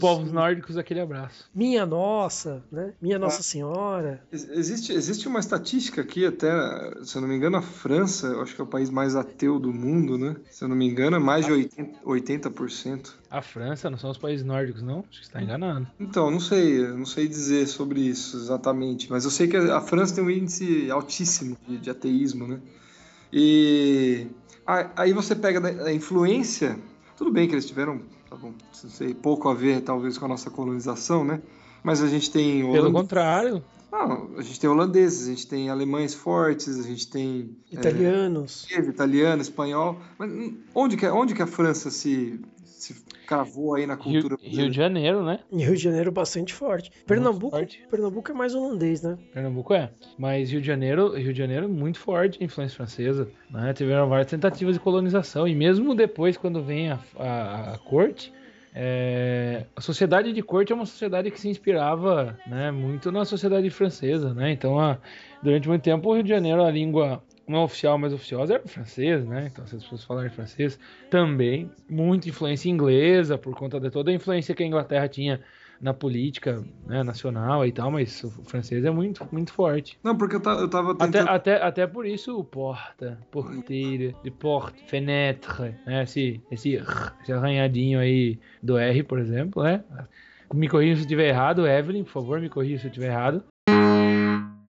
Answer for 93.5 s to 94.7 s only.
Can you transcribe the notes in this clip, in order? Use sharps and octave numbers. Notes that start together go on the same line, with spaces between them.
G#2 G#3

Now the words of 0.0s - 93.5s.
Povos nórdicos, aquele abraço. Minha nossa, né? Minha Nossa Senhora. Ex- Existe, existe uma estatística aqui, até, se eu não me engano, a França, eu acho que é o país mais ateu do mundo, né? Se eu não me engano, é mais de 80%. 80%. A França não são os países nórdicos, não? Acho que você tá enganado. Então, não sei, não sei dizer sobre isso exatamente, mas eu sei que a França tem um índice altíssimo de, de ateísmo, né? E aí você pega a influência, tudo bem que eles tiveram, tá bom, não sei, pouco a ver talvez com a nossa colonização, né? Mas a gente tem Pelo holandês, contrário, não, a gente tem holandeses, a gente tem alemães fortes, a gente tem é, Italianos. português, italiano, espanhol. Mas onde que, onde que a França se, se cravou aí na Rio, cultura Rio de Janeiro, né? Em Rio de Janeiro, bastante forte. Pernambuco, forte. Pernambuco é mais holandês, né? Pernambuco é. Mas Rio de Janeiro, Rio de Janeiro é muito forte a influência francesa. Né? Tiveram várias tentativas de colonização. E mesmo depois, quando vem a, a- a corte, é, a sociedade de corte é uma sociedade que se inspirava né, muito na sociedade francesa. Né? Então, a- durante muito tempo, o Rio de Janeiro, a língua não oficial, mas oficiosa era o francês, né? Então, se as pessoas falarem francês, também muita influência inglesa, por conta de toda a influência que a Inglaterra tinha na política né, nacional e tal, mas o francês é muito, muito forte. Não, porque eu, ta- eu tava Até, tentando. até, até por isso o porta, porteira, de porte, fenêtre, né? Esse, esse, esse arranhadinho aí do R, por exemplo, né? Me corrija se eu estiver errado, Evelyn, por favor, me corrija se eu estiver errado.